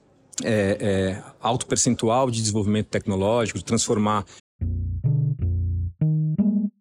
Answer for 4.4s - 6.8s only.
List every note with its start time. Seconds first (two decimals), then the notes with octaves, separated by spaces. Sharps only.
4.61 A#1 F2
5.04 B2 D3
5.39 A#1 F2
6.01 D#3
6.38 G3 G#3 A#3